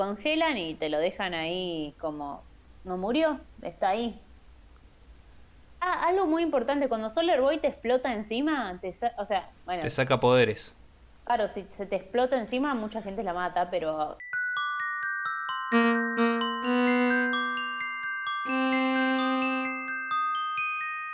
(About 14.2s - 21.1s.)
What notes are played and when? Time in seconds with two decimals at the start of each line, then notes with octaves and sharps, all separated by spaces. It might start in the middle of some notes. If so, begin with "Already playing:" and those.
Already playing: B6
14.33 F#6
14.57 D6
14.80 A#6
15.03 G6
15.26 E6
15.49 C6
15.72 A#3 A#6
15.95 G6
16.18 A#3 E6
16.41 C6
16.64 B3 F7
16.87 C7
17.10 G6
17.33 D6
17.57 F7
17.81 C7
18.03 G6
18.27 D6
18.49 C4 E7
18.73 C7
18.96 G6
19.19 D#6
19.42 E7
19.65 C7
19.88 G6
20.11 D#6
20.35 G7
20.58 D#7
20.81 A#6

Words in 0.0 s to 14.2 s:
congelan y te lo dejan ahí como no murió, está ahí. Ah, algo muy importante, cuando Solar Boy te explota encima, te sa- o sea, bueno, Te saca poderes. claro, si se te explota encima, mucha gente la mata, pero